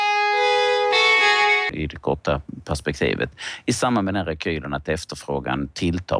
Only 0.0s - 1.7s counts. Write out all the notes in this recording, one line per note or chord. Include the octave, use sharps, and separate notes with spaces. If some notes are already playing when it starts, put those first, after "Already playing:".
Already playing: G#4
B4
F#4 A4
G#4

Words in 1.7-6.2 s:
i det korta perspektivet, i samband med den här rekylen att efterfrågan tilltar,